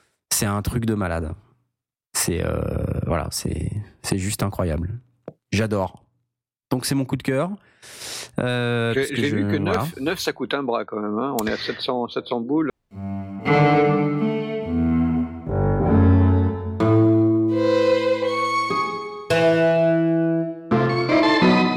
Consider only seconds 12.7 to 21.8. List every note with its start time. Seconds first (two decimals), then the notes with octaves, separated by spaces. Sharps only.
12.93 G2
13.42 D3 D#3
13.84 G3
14.19 A3
14.65 E2
15.47 G1
15.83 F#2 A3
16.80 A2
17.53 B4 C5
18.25 C#6
18.70 G#4
19.30 E3
20.71 C3 A3 F4
20.89 C#6
21.09 D#4 E4 C5 D5
21.23 A4 A5 C6
21.42 F#3 B3 D#5 B5